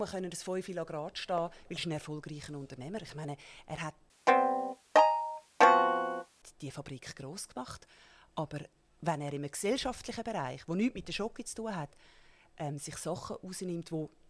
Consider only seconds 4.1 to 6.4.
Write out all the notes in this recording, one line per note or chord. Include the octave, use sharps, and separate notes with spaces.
G3 B3 C4
D#5 G#5 A#5
F3 B3 C4 F#4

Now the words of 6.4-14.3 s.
die Fabrik gross gemacht, aber wenn er im gesellschaftlichen Bereich, wo nichts mit der Schocke zu tun hat, ähm, sich Sachen rausnimmt, die